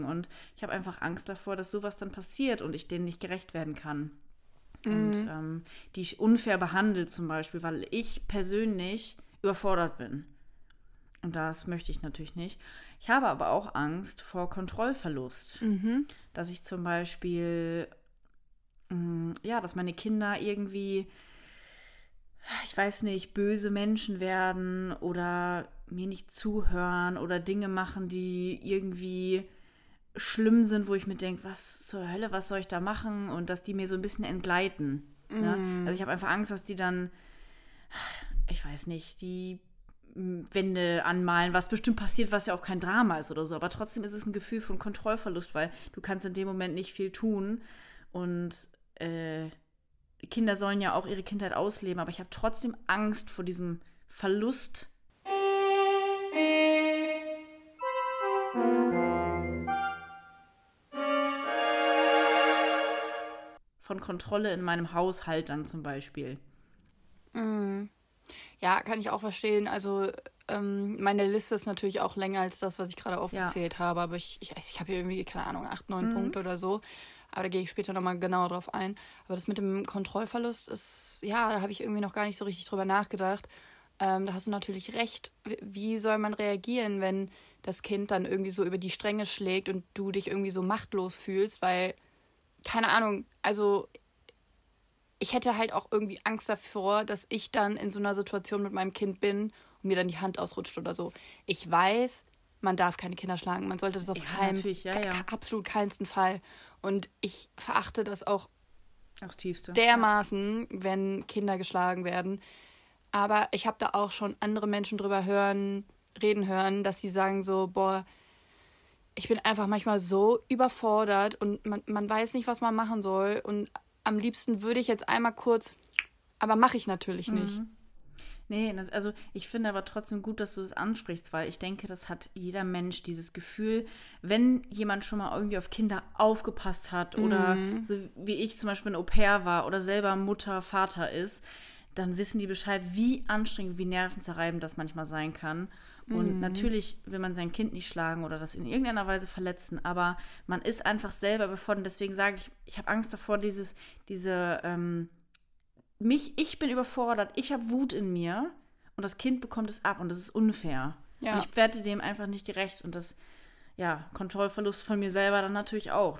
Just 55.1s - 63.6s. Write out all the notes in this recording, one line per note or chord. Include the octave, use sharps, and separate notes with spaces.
G4
D#4
C5 B5 E6
G4
A#3 B3 F4
E2 F3 C7
G5 D6 F6
C#4 D5
D#4 A#4 C#5 D5 F5 G#5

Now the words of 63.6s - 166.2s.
von Kontrolle in meinem Haushalt dann zum Beispiel. Ja, kann ich auch verstehen. Also ähm, meine Liste ist natürlich auch länger als das, was ich gerade aufgezählt habe. Aber ich, ich, ich habe hier irgendwie, keine Ahnung, acht, neun Punkte oder so. Aber da gehe ich später nochmal genauer drauf ein. Aber das mit dem Kontrollverlust ist, ja, da habe ich irgendwie noch gar nicht so richtig drüber nachgedacht. ähm, da hast du natürlich recht. Wie soll man reagieren, wenn das Kind dann irgendwie so über die Stränge schlägt und du dich irgendwie so machtlos fühlst, weil, keine Ahnung, also ich hätte halt auch irgendwie Angst davor, dass ich dann in so einer Situation mit meinem Kind bin und mir dann die Hand ausrutscht oder so. Ich weiß, man darf keine Kinder schlagen. Man sollte das auf Ja, keinen, ja, ja. absolut keinsten Fall. Und ich verachte das auch Aufs Tiefste. dermaßen, wenn Kinder geschlagen werden. Aber ich habe da auch schon andere Menschen drüber hören, reden hören, dass sie sagen so, boah, ich bin einfach manchmal so überfordert und man, man weiß nicht, was man machen soll. Und am liebsten würde ich jetzt einmal kurz, aber mache ich natürlich nicht. Nee, na- also ich finde aber trotzdem gut, dass du das ansprichst, weil ich denke, das hat jeder Mensch dieses Gefühl, wenn jemand schon mal irgendwie auf Kinder aufgepasst hat oder so wie ich zum Beispiel ein Au-pair war oder selber Mutter, Vater ist, dann wissen die Bescheid, wie anstrengend, wie nervenzerreibend das manchmal sein kann. Und natürlich will man sein Kind nicht schlagen oder das in irgendeiner Weise verletzen, aber man ist einfach selber befordert. Deswegen sage ich, ich habe Angst davor, dieses, diese, ähm, mich, ich bin überfordert, ich habe Wut in mir und das Kind bekommt es ab und das ist unfair. Ja. Und ich werde dem einfach nicht gerecht und das, ja, Kontrollverlust von mir selber dann natürlich auch.